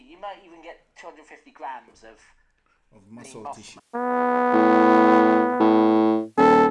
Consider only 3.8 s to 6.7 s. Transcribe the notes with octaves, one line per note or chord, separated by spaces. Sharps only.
B3
A2
A2
D#1 A4